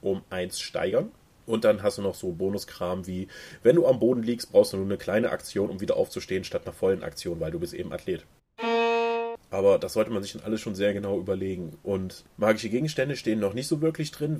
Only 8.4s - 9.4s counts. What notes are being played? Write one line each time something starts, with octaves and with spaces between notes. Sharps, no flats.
A#3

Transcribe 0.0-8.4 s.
um eins steigern. Und dann hast du noch so Bonuskram wie, wenn du am Boden liegst, brauchst du nur eine kleine Aktion, um wieder aufzustehen, statt einer vollen Aktion, weil du bist eben Athlet.